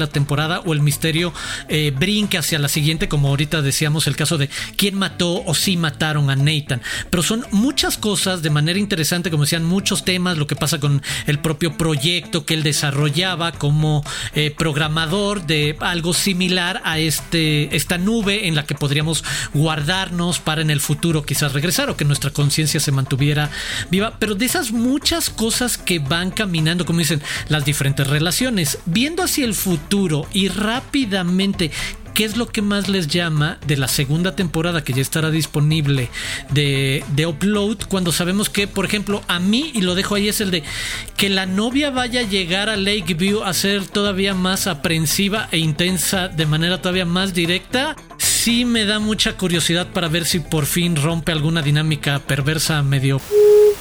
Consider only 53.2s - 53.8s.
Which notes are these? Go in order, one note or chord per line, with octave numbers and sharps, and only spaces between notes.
G#4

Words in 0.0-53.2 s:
la temporada o el misterio eh, brinque hacia la siguiente, como ahorita decíamos el caso de quién mató o si mataron a Nathan. Pero son muchas cosas de manera interesante, como decían, muchos temas, lo que pasa con el propio proyecto que él desarrollaba como eh, programador de algo similar a este, esta nube en la que podríamos guardarnos para en el futuro quizás regresar o que nuestra conciencia se mantuviera viva. Pero de esas muchas cosas que van caminando, como dicen, las diferentes relaciones, viendo hacia el futuro y rápidamente ¿Qué es lo que más les llama de la segunda temporada que ya estará disponible de, de, Upload? Cuando sabemos que, por ejemplo, a mí, y lo dejo ahí, es el de que la novia vaya a llegar a Lakeview a ser todavía más aprensiva e intensa de manera todavía más directa. Sí me da mucha curiosidad para ver si por fin rompe alguna dinámica perversa, medio